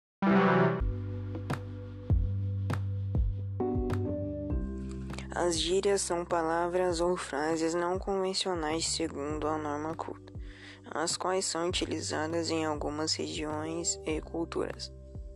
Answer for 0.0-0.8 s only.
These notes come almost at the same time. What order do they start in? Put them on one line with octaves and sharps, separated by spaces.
G3 E3 C3 F#3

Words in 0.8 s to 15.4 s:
As gírias são palavras ou frases não convencionais segundo a norma culta, as quais são utilizadas em algumas regiões e culturas,